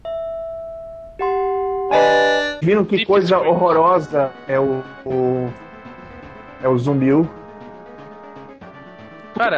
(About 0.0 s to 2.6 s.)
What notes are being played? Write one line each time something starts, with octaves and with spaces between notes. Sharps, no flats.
E5
G4 F#5 C6
D4 B4 D#5 G#5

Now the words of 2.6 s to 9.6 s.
viram que coisa horrorosa é o, o é o Zumbi U? Cara,